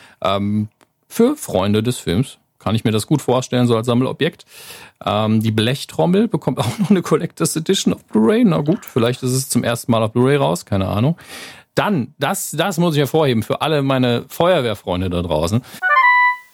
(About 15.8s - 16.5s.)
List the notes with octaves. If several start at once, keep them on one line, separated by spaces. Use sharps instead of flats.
F#5
D5
C6
B5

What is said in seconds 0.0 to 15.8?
Ähm, für Freunde des Films kann ich mir das gut vorstellen, so als Sammelobjekt. Ähm, die Blechtrommel bekommt auch noch eine Collectors Edition auf Blu-ray. Na gut, vielleicht ist es zum ersten Mal auf Blu-ray raus, keine Ahnung. Dann, das, das muss ich hervorheben für alle meine Feuerwehrfreunde da draußen.